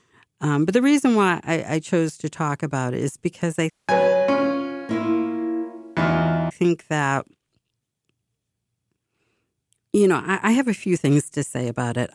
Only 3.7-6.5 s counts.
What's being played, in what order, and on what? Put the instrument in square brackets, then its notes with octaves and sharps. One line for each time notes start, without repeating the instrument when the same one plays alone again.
[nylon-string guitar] F#3 [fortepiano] B4 G#5
[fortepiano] C#4 [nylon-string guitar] F4
[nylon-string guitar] A#3 E4 F4
[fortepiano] E2 [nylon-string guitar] D#4 F4 F#4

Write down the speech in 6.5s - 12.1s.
think that you know I, I have a few things to say about it.